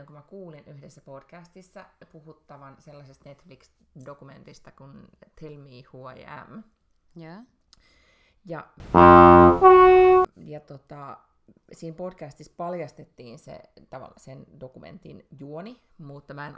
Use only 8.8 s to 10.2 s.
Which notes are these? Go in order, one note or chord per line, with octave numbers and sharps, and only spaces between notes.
F2
F#4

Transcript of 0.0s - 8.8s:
kun mä kuulin yhdessä podcastissa puhuttavan sellaisesta Netflix-dokumentista kuin Tell Me Who I Am. Yeah. Ja,